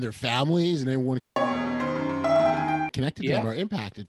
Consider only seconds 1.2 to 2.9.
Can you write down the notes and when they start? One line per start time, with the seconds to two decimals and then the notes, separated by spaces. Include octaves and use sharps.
1.36 B2 C#5
1.51 E2
1.65 B2
1.80 D#3 C5
1.95 F#2
2.09 F#2
2.24 D#3 E5
2.36 E2 E5
2.46 G5
2.53 D#3 G#5
2.68 G5